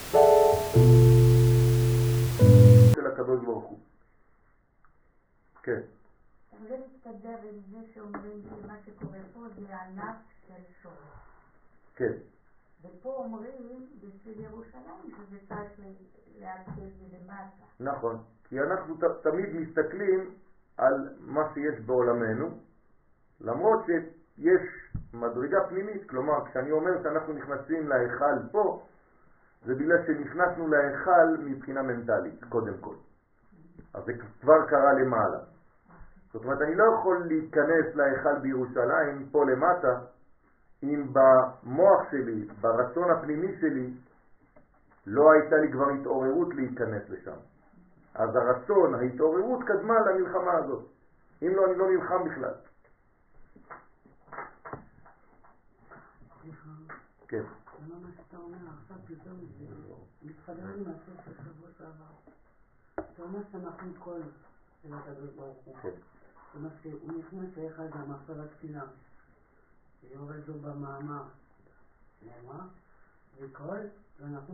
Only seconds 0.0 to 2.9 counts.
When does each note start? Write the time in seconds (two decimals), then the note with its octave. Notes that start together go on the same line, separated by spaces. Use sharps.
0.14 G#4 A4 D5 E5 F#5 A5
0.74 G1 B2 F4 A4
2.39 G2 A#2 G#3 B3 B4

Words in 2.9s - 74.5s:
של הקדוש ברוך הוא. כן. זה מסתדר עם זה שאומרים שמה שקורה פה זה ענף של שורש. כן. ופה אומרים בשביל ירושלים שזה צריך להתחיל מלמטה. נכון, כי אנחנו תמיד מסתכלים על מה שיש בעולמנו, למרות שיש מדרגה פנימית, כלומר כשאני אומר שאנחנו נכנסים להיכל פה, זה בגלל שנכנסנו להיכל מבחינה מנטלית, קודם כל. אז זה כבר קרה למעלה. זאת אומרת, אני לא יכול להיכנס להיכל בירושלים, פה למטה, אם במוח שלי, ברצון הפנימי שלי, לא הייתה לי כבר התעוררות להיכנס לשם. אז הרצון, ההתעוררות קדמה למלחמה הזאת. אם לא, אני לא נלחם בכלל. כן. זה מה שאתה אומר עכשיו פתאום זה מתחבר עם הסוף של שבוע שעבר. אתה אומר שאנחנו כל של הקדוש ברוך הוא. כן. שהוא נכנס לאחד גם עכשיו התפילה. שיורד לו במאמר. נאמר, וכל, ואנחנו